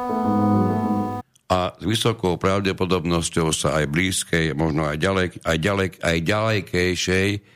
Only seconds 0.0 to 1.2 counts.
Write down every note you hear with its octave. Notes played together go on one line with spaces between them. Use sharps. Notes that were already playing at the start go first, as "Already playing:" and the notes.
Already playing: B3
A3
G#2
G#2
F#3
A3
G#2